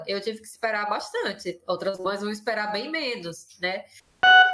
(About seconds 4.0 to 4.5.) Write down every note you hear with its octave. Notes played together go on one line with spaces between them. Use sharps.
F#5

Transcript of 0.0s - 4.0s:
Eu tive que esperar bastante. Outras mães vão esperar bem menos, né?